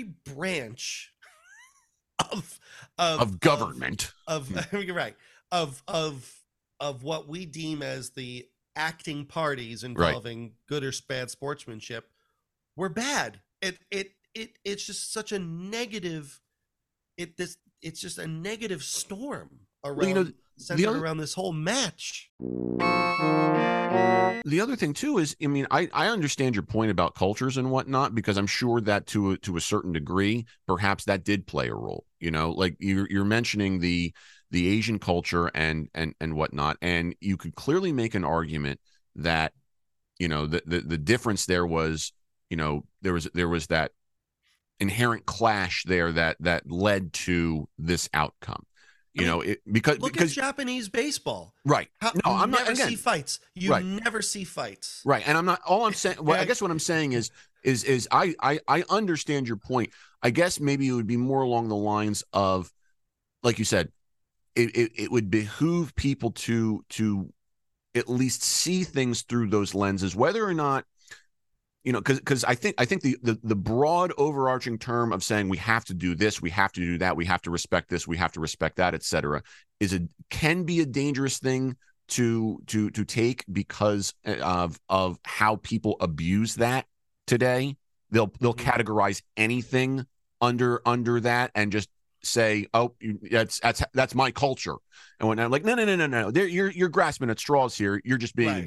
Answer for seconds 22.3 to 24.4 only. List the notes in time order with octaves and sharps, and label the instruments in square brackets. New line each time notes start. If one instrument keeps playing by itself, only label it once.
[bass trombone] B1
[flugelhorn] F3 [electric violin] C#6 E6
[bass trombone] D#3 [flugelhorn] F3
[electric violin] A#3 D5
[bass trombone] A#2 [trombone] F#3 [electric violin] A#3 B6